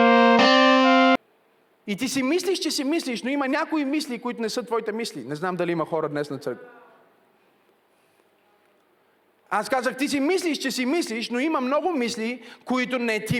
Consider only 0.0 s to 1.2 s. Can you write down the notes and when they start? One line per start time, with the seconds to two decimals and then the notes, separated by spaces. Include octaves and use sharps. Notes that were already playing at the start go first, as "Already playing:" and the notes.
Already playing: A#3 C5
0.39 C4 D5
0.85 F5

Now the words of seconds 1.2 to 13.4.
И ти си мислиш, че си мислиш, но има някои мисли, които не са твоите мисли. Не знам дали има хора днес на църква. Аз казах, ти си мислиш, че си мислиш, но има много мисли, които не ти